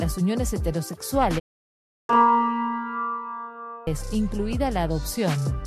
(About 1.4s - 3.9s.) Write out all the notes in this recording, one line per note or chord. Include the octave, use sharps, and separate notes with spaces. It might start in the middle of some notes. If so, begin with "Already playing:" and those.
A#3 B5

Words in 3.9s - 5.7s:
incluidas la adopción.